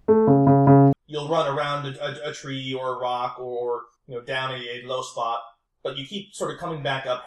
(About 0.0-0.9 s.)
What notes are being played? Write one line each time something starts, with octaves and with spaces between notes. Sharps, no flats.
A3
C#3
C#3
C#3